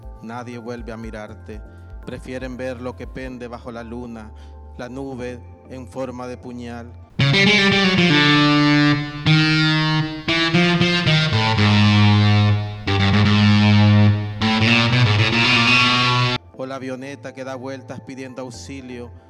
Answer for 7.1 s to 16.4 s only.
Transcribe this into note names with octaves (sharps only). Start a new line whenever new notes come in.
C#3
G3
G#3
G3
G3
F#3
F3
D3
D#3
E3
F3
F3
D#3
A2
G#2
G2
G2
G#2
G#2
A2
A2
A#2
B2
G#2
A2
A#2
B2
A#2
B2